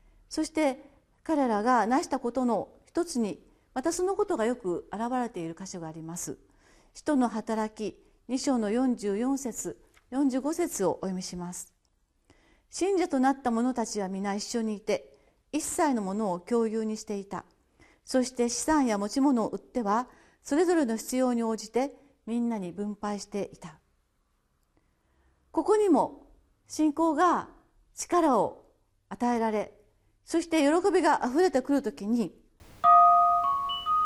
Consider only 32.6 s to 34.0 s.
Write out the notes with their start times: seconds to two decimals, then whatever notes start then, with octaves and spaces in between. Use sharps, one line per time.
32.84 F5 D6 D#6
33.44 C#6
33.69 F#7
33.86 D#6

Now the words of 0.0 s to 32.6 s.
そして彼らが成したことの一つにまたそのことがよく現れている箇所があります。使徒の働き2章の44節 45節をお読みします。信者となった者たちは皆一緒にいて一切のものを共有にしていた。そして資産や持ち物を売ってはそれぞれの必要に応じてみんなに分配していた。ここにも信仰が力を与えられそして喜びがあふれてくるときに